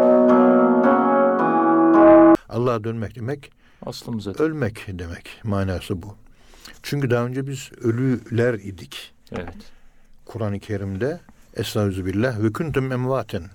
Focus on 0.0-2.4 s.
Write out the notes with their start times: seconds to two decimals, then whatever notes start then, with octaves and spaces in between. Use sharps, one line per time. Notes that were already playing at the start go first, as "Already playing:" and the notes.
Already playing: B2 F#3 B3 D#4 F#4
0.28 B2 F#3 A#3
0.83 C#3 F#3 C#4 F#4
1.39 E3 B3 F#4
1.94 E3 G#3 D#4 F#4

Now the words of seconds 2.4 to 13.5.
Allah'a dönmek demek aslımıza ölmek demek manası bu. Çünkü daha önce biz ölüler idik. Evet. Kur'an-ı Kerim'de Estağfirullah ve kuntum emvaten.